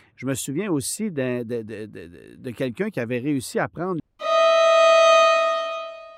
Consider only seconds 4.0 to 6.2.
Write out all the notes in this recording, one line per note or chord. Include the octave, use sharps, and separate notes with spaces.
D#5 E5